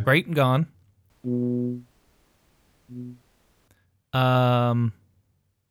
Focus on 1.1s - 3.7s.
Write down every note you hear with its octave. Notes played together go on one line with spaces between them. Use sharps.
B2
B2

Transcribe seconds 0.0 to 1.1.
great and gone.